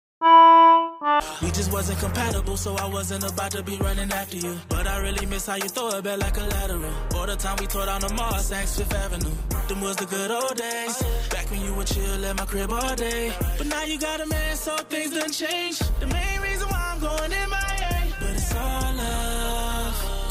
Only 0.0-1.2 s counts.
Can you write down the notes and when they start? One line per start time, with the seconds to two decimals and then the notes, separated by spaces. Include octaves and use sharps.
0.23 E4
1.04 D4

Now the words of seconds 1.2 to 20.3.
We just wasn't compatible, so I wasn't about to be running after you. But I really miss how you throw it back like a lateral. All the time we tore down the mall, Saks Fifth Avenue. Them was the good old days. Back when you would chill at my crib all day. But now you got a man, so things done changed. The main reason why I'm going in my But it's all love.